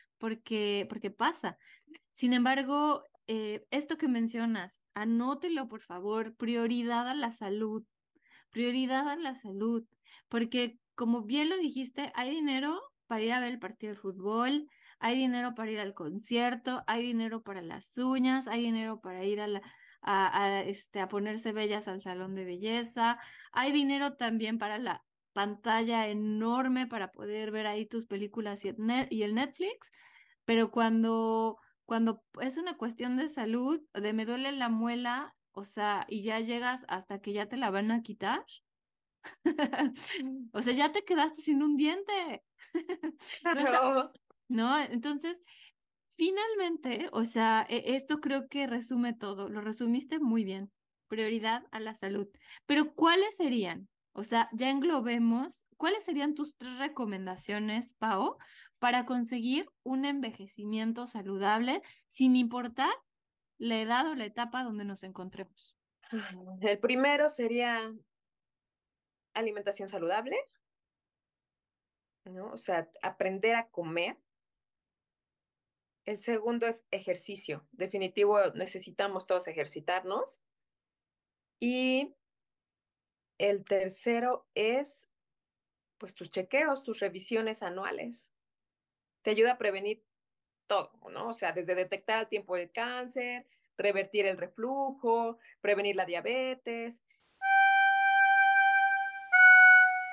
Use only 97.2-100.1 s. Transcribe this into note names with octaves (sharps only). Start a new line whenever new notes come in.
G5
F#5